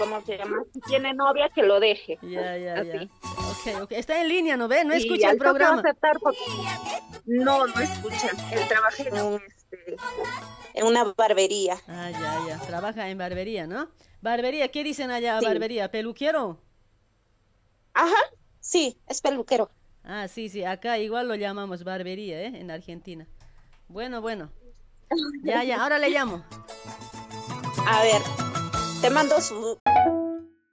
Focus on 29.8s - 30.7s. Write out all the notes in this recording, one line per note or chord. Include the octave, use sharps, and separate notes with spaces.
G#5
F#5
E4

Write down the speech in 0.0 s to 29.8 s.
¿cómo se llama? Si tiene novia, que lo deje. Ya, ya, Así. ya. Ok, ok. Está en línea, ¿no ve? No escucha el programa. aceptar porque- No, no escucha. Él trabaja en, un, este, en una barbería. Ah, ya, ya. Trabaja en barbería, ¿no? Barbería, ¿qué dicen allá? Sí. Barbería, peluquero. Ajá, sí, es peluquero. Ah, sí, sí, acá igual lo llamamos barbería, ¿eh? En Argentina. Bueno, bueno. Ya, ya, ahora le llamo. A ver, te mando su...